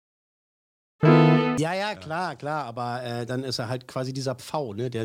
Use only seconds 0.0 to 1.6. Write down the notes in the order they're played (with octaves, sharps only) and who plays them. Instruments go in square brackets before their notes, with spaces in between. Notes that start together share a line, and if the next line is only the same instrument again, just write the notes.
[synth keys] D#3 E4 F4 [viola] B3 A4